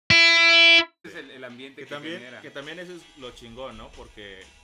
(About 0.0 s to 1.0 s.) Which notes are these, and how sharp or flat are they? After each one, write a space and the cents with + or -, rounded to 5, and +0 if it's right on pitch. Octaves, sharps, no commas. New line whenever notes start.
E4 +25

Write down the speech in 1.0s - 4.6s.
Ese es el, el ambiente Que que, también, genera. que también eso es lo chingón, ¿no? Porque